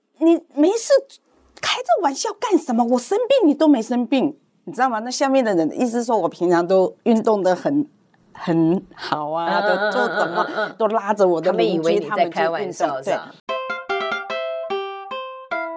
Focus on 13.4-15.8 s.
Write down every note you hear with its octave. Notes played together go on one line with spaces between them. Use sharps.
C5 E5
F5
G4 F5
E5
F5
C5 E5
G4
C5
E4 F5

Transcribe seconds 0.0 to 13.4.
你没事开这玩笑干什么？我生病你都没生病，你知道吗？那下面的人意思说我平常都运动的很很好啊，都做怎么都拉着我的邻居，他们在开玩笑，对